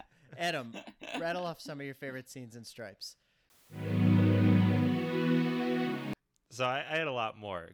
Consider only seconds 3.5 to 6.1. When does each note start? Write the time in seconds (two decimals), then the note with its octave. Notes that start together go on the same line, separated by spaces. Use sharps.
3.69 G#2 D#3 F#3 B3
4.75 E3 B3 F#4
5.81 C#3 G#3 D#4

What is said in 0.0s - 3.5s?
Adam, rattle off some of your favorite scenes in Stripes.